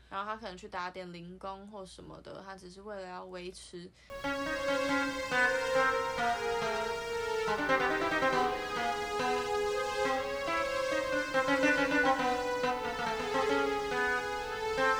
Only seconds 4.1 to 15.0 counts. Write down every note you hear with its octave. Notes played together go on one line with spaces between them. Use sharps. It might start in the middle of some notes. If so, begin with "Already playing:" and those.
Already playing: C#5
C#4
D#4 C5
C#4
C#4 C5
B3 A#4
C4
A#3 G#4
A3 A#4
A4
G#3 G4
D4
C4
B3
D#4
E4
D#4
C4
B3 G#4
A#3
B3 G#4
C5
C4 C#5
E4 C5
D#4
D4
C4 B4
C#4
D4
C#4
D4
C4
B3
B3 A4
A#3
A#3
A3 G#4
B3
C4
C#4
B3
A4
C4